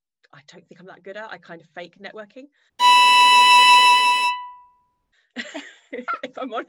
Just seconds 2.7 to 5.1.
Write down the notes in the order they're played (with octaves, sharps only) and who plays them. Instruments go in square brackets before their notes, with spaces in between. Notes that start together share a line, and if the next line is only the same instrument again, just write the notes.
[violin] B5 E7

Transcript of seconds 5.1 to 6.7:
if I'm honest.